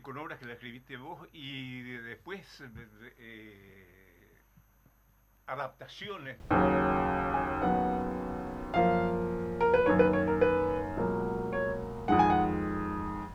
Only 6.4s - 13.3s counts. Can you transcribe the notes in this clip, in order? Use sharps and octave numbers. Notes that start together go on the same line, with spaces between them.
D#2 C#3 F#3
G#5
D#2 C#3 F#3 B3 F#5
F#2 F3 A#3 F5
A#4
B4
F#2 D#3 A#3 C#5
B4
C#5
A#4
B4
C#2 B2 F#3 A#3
C#5
F2 D#3 G#3 F#5
G#5
F#5